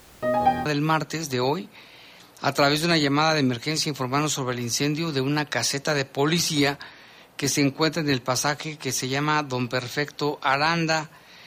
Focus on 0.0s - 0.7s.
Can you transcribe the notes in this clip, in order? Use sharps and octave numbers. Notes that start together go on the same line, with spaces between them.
B2 D#5
G#5
E2
G5